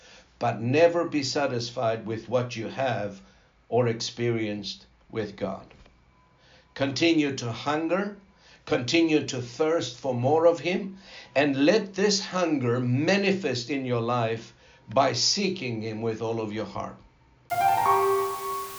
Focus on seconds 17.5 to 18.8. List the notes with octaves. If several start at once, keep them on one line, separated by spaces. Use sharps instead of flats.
F5
G5
A5
A#5
G4 C#6